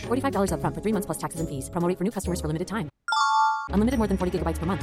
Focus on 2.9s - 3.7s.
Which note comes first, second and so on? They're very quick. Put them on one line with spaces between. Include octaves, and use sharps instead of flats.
F6 A5 D6 C#6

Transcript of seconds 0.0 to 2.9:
$45 up front for three months plus taxes and fees. Promo for new customers for limited time.